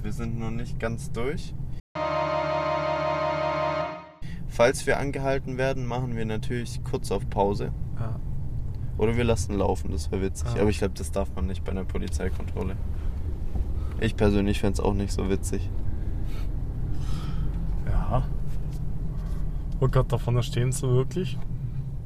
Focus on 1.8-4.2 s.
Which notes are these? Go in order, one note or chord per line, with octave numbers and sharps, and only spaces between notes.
D#2 D3 D#3 F3 D#4 C6